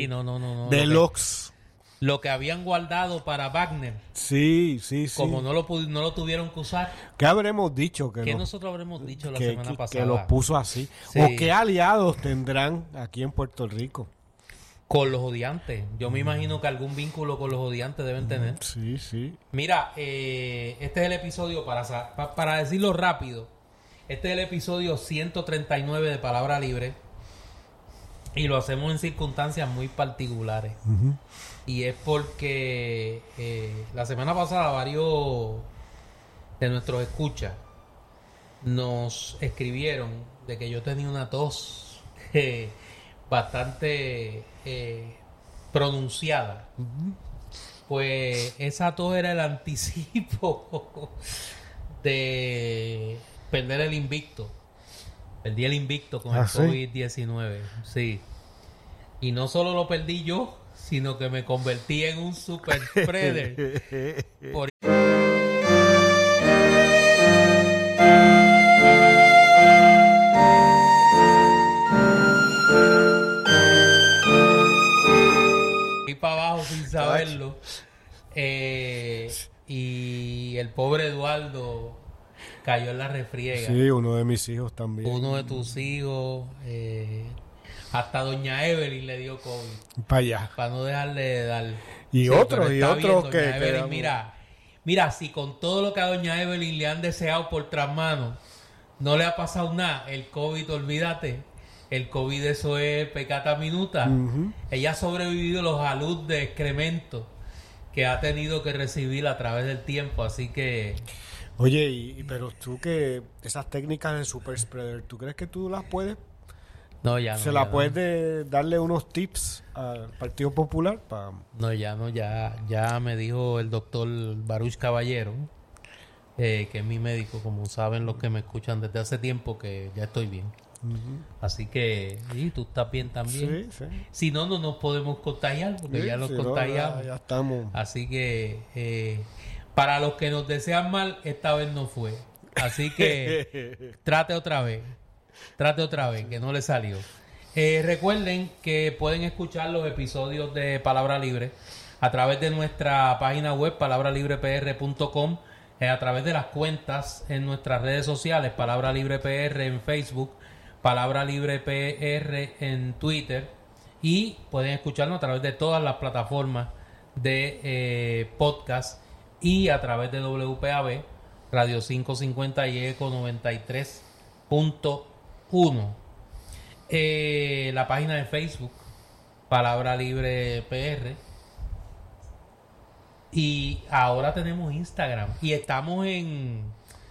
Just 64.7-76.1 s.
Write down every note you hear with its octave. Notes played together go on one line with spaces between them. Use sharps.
G#2 D#3 G3 C5
G2 F3 D5
D#2 D#3 G3 D#5
G2 F3
G#2 F3 F5
D2 D3 F3
G#2 F3
D#2 D3 G3 A#5
D#2 D3 F3
D2 C3 D#3 G3 F6
D2 D3 F3
G2 D#3 G3 G6
D2 D3 F3 D#6
D#2 D3 G3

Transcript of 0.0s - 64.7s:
Sí, no, no, no. no Deluxe. Lo que habían guardado para Wagner. Sí, sí, sí. Como no lo, no lo tuvieron que usar. ¿Qué habremos dicho? Que ¿Qué nosotros habremos dicho la que, semana pasada? Que los puso así. ¿O qué aliados tendrán aquí en Puerto Rico? Con los odiantes. Yo me imagino que algún vínculo con los odiantes deben tener. Sí, sí. Mira, eh, este es el episodio, para, para decirlo rápido, este es el episodio 139 de Palabra Libre. Y lo hacemos en circunstancias muy particulares. Y es porque eh, la semana pasada varios de nuestros escuchas nos escribieron de que yo tenía una tos bastante eh, pronunciada. Pues esa tos era el anticipo de perder el invicto. Perdí el invicto con el ah, COVID-19. Sí. Y no solo lo perdí yo, sino que me convertí en un super spreader por